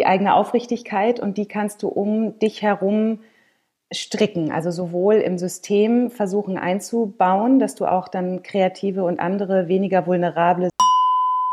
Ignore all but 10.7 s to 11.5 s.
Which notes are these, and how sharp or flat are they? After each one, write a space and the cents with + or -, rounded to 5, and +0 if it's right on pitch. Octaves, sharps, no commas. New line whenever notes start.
B5 +35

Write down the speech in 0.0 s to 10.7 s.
eigene Aufrichtigkeit und die kannst du um dich herum stricken, also sowohl im System versuchen einzubauen, dass du auch dann kreative und andere weniger vulnerable